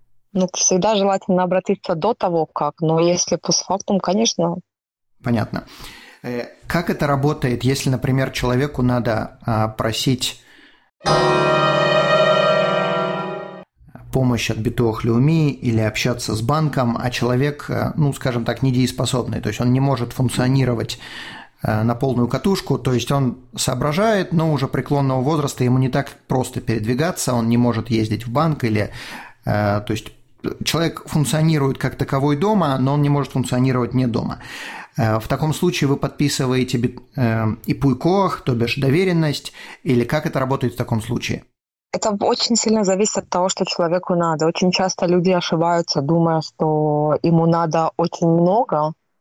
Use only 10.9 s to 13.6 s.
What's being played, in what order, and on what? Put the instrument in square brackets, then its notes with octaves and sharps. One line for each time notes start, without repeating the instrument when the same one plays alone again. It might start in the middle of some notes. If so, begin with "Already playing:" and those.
[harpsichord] D2 C4 D#6 [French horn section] E3 F#3 [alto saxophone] G3 [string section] D#5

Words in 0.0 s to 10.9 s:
Ну, всегда желательно обратиться до того, как, но если постфактум, конечно. Понятно. Э, как это работает, если, например, человеку надо а, просить